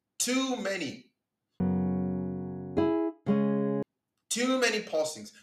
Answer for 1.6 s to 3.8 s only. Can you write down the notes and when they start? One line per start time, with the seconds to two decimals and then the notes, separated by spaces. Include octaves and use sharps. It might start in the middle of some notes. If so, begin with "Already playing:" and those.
Already playing: F#2 C#3 F#3 B3
2.77 E4 G#4
3.26 C#3 G#3 C#4